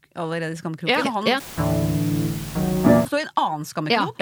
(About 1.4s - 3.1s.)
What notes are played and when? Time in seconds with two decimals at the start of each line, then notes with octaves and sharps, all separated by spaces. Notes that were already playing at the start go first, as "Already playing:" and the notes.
1.57 D#2 A2 D3 E3
2.11 G1
2.55 C#2 D#3 F#3
2.84 E2 A#2 D5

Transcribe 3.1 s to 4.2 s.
står i en annen Ja, skammekrok.